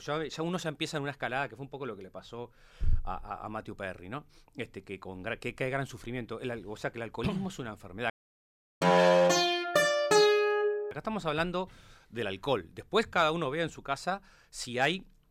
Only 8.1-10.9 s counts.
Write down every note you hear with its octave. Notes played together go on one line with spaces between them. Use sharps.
F2
F4
D5
G#4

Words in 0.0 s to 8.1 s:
Ya, ya uno ya empieza en una escalada, que fue un poco lo que le pasó a, a- Matthew Perry, ¿no? Este, que con que, que gran sufrimiento. El o sea, que el alcoholismo es una enfermedad.